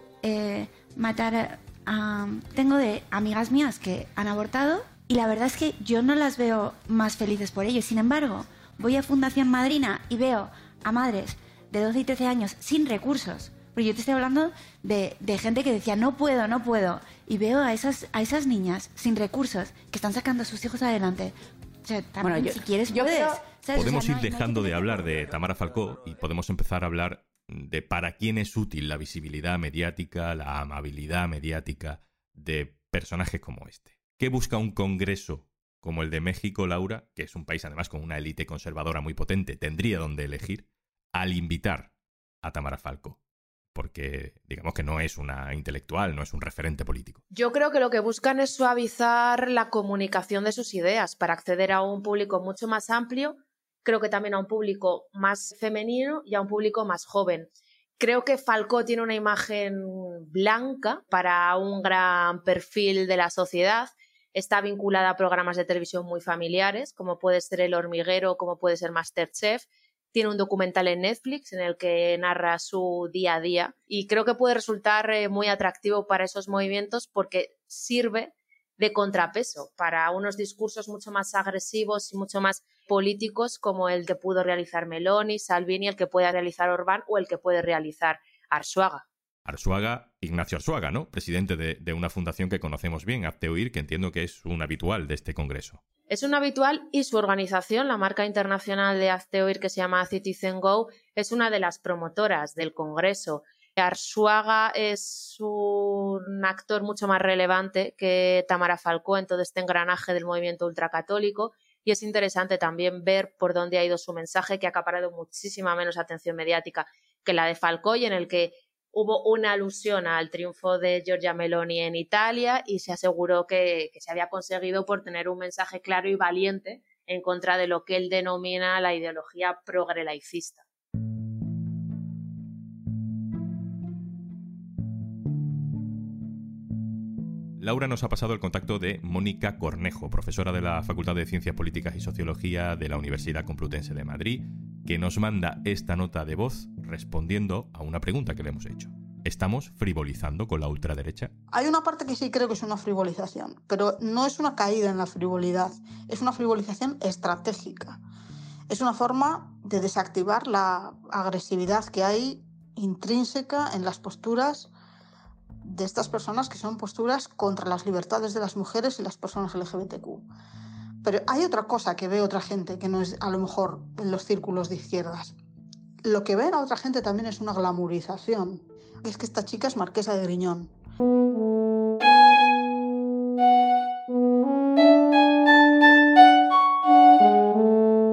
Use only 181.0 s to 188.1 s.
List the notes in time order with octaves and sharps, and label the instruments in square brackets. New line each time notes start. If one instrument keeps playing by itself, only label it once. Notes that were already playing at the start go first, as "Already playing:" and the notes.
Already playing: [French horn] B3
A3
[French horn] B3 [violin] G#5
[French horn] B3
[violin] F#5
[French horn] B3
C#4
[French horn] D4 [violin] E5
[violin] G#5
A5
A5
F#5
C#6
[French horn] D4 [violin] F#5
[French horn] G#3
A3